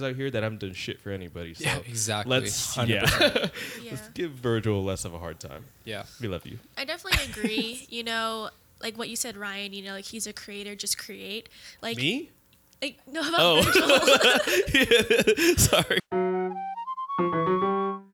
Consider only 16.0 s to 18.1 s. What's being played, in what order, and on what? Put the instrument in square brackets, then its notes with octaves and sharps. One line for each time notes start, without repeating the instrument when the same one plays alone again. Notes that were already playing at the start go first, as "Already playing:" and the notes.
[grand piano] F#3 [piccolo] F5
[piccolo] F#5
G#5
G5
A#5
C6
C6
C#6
[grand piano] F3
E3
F#3
G3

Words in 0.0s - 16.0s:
out here that haven't done shit for anybody. So Yeah, exactly. let's yeah, Yeah. let's give Virgil less of a hard time. Yeah. We love you. I definitely agree. you know, like what you said, Ryan. You know, like he's a creator, just create. Like Me? Like no, about Oh. Sorry.